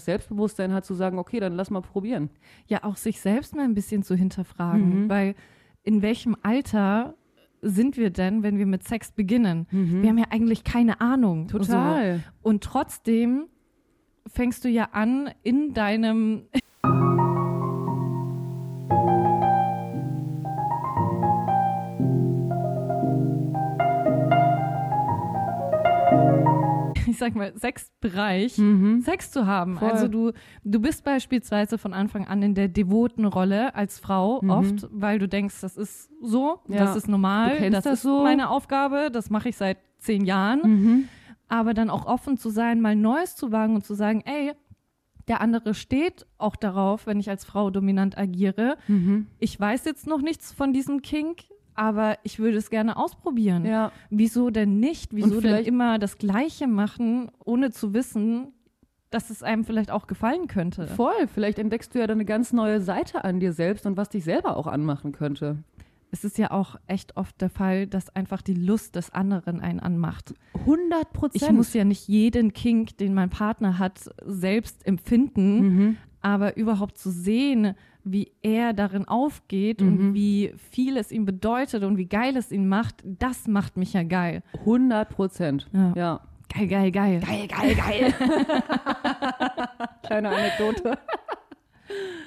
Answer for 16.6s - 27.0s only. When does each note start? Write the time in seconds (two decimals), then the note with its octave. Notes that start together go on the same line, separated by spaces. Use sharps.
16.84 C3 D#6
16.88 F3
17.01 C#6
17.18 A#5
17.36 C#6
17.61 C6
17.87 C3 F3 A#5
18.90 A#2 F3 G#5
19.07 G5
19.25 G#5
19.42 G5
19.93 C3 D#3
20.45 G5
20.58 G#5
20.71 A#5
20.84 C6
20.96 A#2 F3 A#5
21.23 G#5
21.48 G5
21.99 C3 F3
22.51 F5
22.64 D#5
22.76 D#5
22.89 F5
23.02 C3 D#3
23.54 G5
23.80 F5
24.06 C3 D#3 D#5
24.31 F5
24.57 G5
24.75 G5
24.92 G#5
25.08 A#2 F3 A#5
25.22 G#5
25.35 G5
25.48 F5
25.60 C#5
25.72 D#5
25.85 F5
25.99 C#5
26.07 F5
26.11 C3 D#3 D#5
26.28 C#5
26.46 A#5
26.62 G#5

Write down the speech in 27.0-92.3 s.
ich sag mal, Sexbereich Sex zu haben. Mhm. Voll. Also du, du bist beispielsweise von Anfang an in der devoten Rolle als Frau oft, weil du denkst, das ist so, Mhm. Ja. das ist normal, das, das ist so. meine Aufgabe, das mache ich seit zehn Jahren. Mhm. Aber dann auch offen zu sein, mal Neues zu wagen und zu sagen, ey, der andere steht auch darauf, wenn ich als Frau dominant agiere. Mhm. Ich weiß jetzt noch nichts von diesem Kink, aber ich würde es gerne ausprobieren. Ja. Wieso denn nicht? Wieso denn immer das Gleiche machen, ohne zu wissen, dass es einem vielleicht auch gefallen könnte? Voll, vielleicht entdeckst du ja dann eine ganz neue Seite an dir selbst und was dich selber auch anmachen könnte. Es ist ja auch echt oft der Fall, dass einfach die Lust des anderen einen anmacht. 100 Prozent. Ich muss ja nicht jeden Kink, den mein Partner hat, selbst empfinden, Mhm. aber überhaupt zu sehen, wie er darin aufgeht und wie viel es ihm bedeutet und wie geil es ihn macht, das macht mich ja geil. 100 Prozent. Ja. ja. Geil, geil, geil. Geil, geil, geil. Kleine Anekdote.